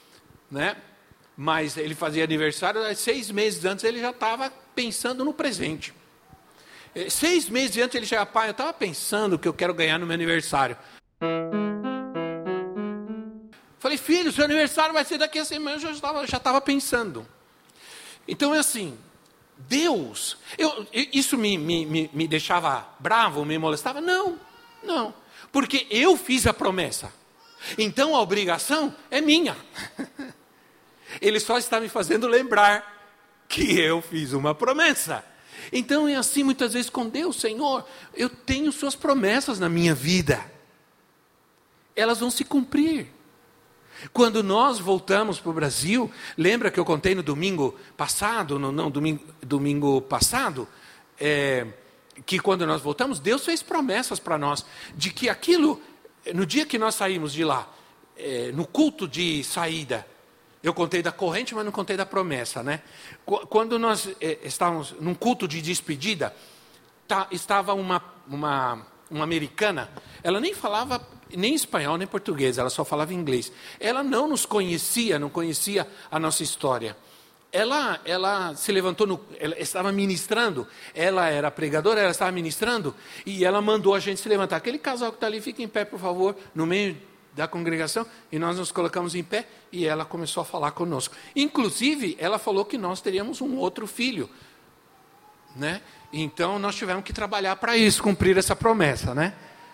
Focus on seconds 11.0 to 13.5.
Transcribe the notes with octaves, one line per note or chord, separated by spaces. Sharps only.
E3
G#3
C4
E3
F#3
G#3
A3